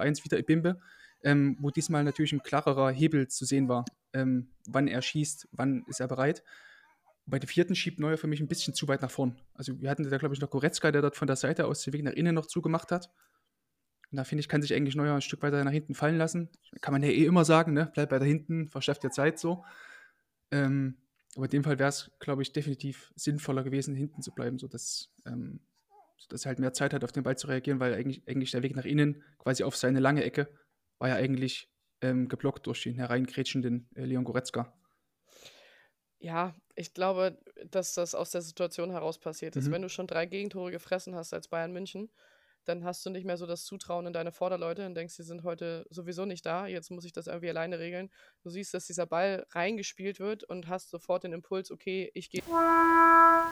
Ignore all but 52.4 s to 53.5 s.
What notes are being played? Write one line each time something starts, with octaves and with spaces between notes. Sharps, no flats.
E4